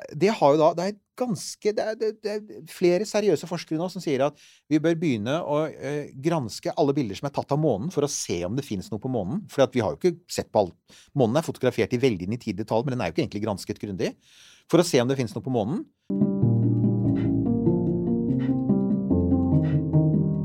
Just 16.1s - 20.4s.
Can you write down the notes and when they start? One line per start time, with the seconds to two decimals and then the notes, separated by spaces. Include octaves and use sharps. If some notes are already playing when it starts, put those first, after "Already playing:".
Already playing: G3 D4
16.21 G3
16.42 A#2
16.63 D4
16.84 G3
17.04 A1
17.24 A1
17.46 A#3
17.66 F3
17.87 F3
18.07 A#3
18.28 C3
18.48 C4
18.69 G3
18.90 G3
19.10 F2
19.31 C4
19.52 D#3
19.72 D#3
19.93 D#3
20.13 G3